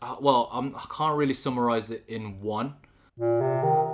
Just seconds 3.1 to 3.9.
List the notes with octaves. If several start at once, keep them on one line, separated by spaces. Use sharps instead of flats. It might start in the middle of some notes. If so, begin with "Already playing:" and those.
A#2
C3
D#3